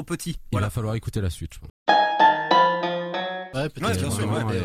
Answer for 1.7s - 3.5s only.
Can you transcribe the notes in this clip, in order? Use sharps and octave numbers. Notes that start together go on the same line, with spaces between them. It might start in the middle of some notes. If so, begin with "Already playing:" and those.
D#4 G#5
D#3 A5
F3 B5
F3
F#3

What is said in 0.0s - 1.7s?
petit. Il va falloir écouter la suite, je pense.